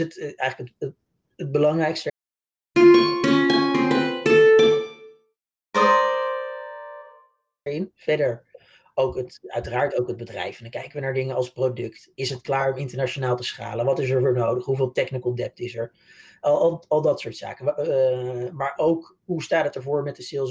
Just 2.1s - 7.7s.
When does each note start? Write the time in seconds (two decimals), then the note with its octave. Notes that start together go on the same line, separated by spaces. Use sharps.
2.76 F4
2.94 C#6
3.24 C#4
3.50 G#5
3.74 C4
3.91 B4
4.26 A4
4.59 D6
5.74 A#4 C5 D5 D#6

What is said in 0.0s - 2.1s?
het, eigenlijk het, het, belangrijkste